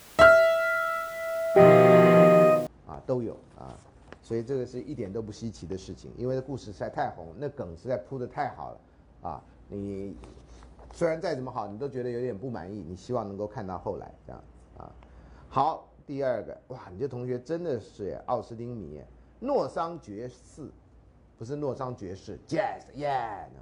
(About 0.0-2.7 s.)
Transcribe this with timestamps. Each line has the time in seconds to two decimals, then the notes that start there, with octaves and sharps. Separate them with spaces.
0.19 E5 F6
1.56 B2 D#3 F3 G4 D#5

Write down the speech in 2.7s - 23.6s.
啊，都有啊，所以这个是一点都不稀奇的事情，因为故事实在太红，那梗实在铺的太好了啊，你虽然再怎么好，你都觉得有点不满意，你希望能够看到后来这样啊。好，第二个哇，你这同学真的是奥斯汀迷，诺桑爵士。不是诺桑爵士，Jazz，Yeah，